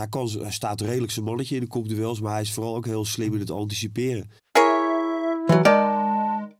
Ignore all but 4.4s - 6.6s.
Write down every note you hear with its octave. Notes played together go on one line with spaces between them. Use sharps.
E4 G#4 A#4 C#5 E5
E3 F#3
D#3 G#3 D5 A5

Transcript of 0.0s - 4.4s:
Hij, kan, hij staat redelijk zijn mannetje in de kopduels. Maar hij is vooral ook heel slim in het anticiperen.